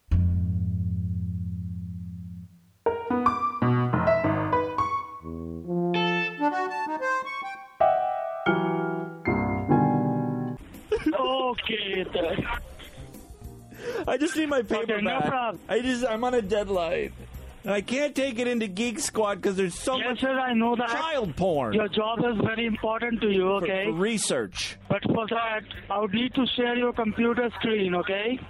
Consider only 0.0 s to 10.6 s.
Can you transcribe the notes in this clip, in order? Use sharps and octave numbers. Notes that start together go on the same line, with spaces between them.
F2 G#2
A#4
B3
D6
B2
F1
E5
G#1
B4
C#6
E2
F3
A4
D4
F#4
A5
D#4
C5
C#6
G5
D#5 E5 F#5 G5 D6
E3 F#3 G4 F6 C#7 G7
C2 G2 A#2 C7
B2 D3 D#3 G3 G#5